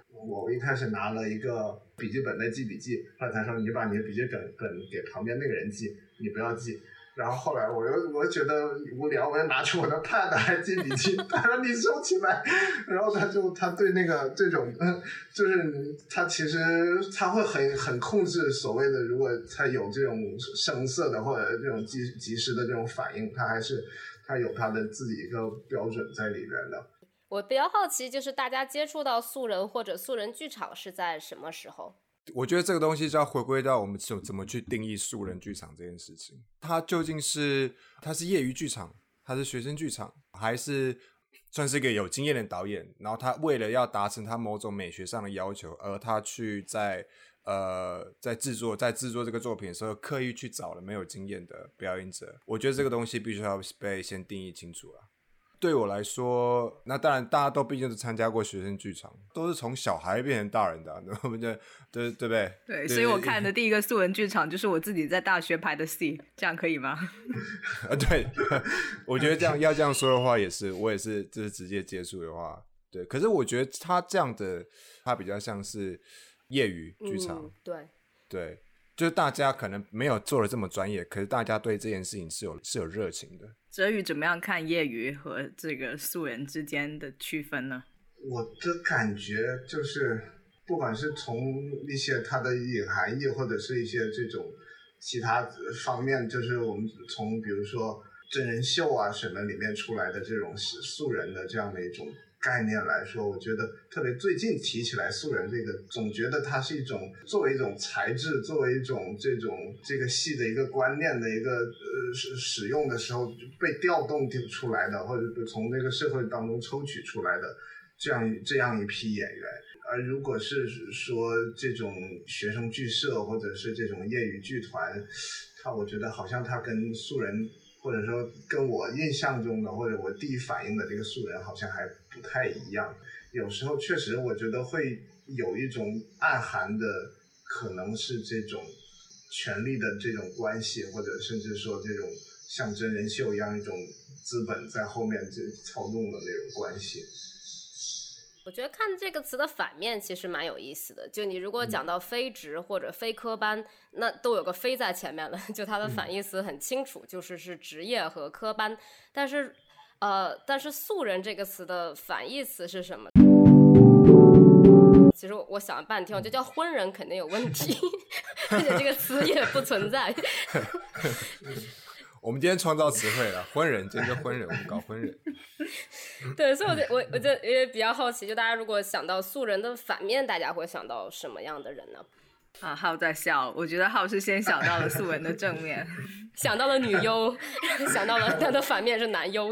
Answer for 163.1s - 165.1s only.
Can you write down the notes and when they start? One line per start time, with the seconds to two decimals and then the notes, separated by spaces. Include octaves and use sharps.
163.16 G3 B3 D4
163.45 D3 G3 B3
163.75 B2 A3 C#4 G4
164.04 E3 B3 D4 F#4 A4
164.34 D3 F#3 C#4
164.64 F#3 C#4 G4
164.93 G3 C#4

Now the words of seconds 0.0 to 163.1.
我一开始拿了一个笔记本在记笔记，后来他说你就把你的笔记本本给旁边那个人记，你不要记。然后后来我又我又觉得无聊，我又拿出我的 pad 来记笔记。他说你收起来。然后他就他对那个这种，就是他其实他会很很控制所谓的，如果他有这种声色的或者这种及及时的这种反应，他还是他有他的自己一个标准在里边的。我比较好奇，就是大家接触到素人或者素人剧场是在什么时候？我觉得这个东西就要回归到我们怎怎么去定义素人剧场这件事情。它究竟是它是业余剧场，它是学生剧场，还是算是一个有经验的导演？然后他为了要达成他某种美学上的要求，而他去在呃在制作在制作这个作品的时候，刻意去找了没有经验的表演者。我觉得这个东西必须要被先定义清楚了。对我来说，那当然，大家都毕竟是参加过学生剧场，都是从小孩变成大人的， 对不对？对对不对？对，所以我看的第一个素人剧场就是我自己在大学排的戏，这样可以吗？啊，对，我觉得这样要这样说的话，也是我也是，就是直接接触的话，对。可是我觉得他这样的，他比较像是业余剧场，对对，就是大家可能没有做的这么专业，可是大家对这件事情是有是有热情的。哲宇怎么样看业余和这个素人之间的区分呢？我的感觉就是，不管是从一些它的隐含义，或者是一些这种其他方面，就是我们从比如说真人秀啊什么里面出来的这种素人的这样的一种。概念来说，我觉得特别最近提起来素人这个，总觉得它是一种作为一种材质，作为一种这种这个戏的一个观念的一个呃使使用的时候被调动出来的，或者从这个社会当中抽取出来的这样这样一批演员。而如果是说这种学生剧社或者是这种业余剧团，他我觉得好像他跟素人。或者说跟我印象中的或者我第一反应的这个素人好像还不太一样，有时候确实我觉得会有一种暗含的，可能是这种权力的这种关系，或者甚至说这种像真人秀一样一种资本在后面这操纵的那种关系。我觉得看这个词的反面其实蛮有意思的。就你如果讲到非职或者非科班，那都有个“非”在前面了， 就它的反义词很清楚，就是是职业和科班。但是，呃，但是“素人”这个词的反义词是什么？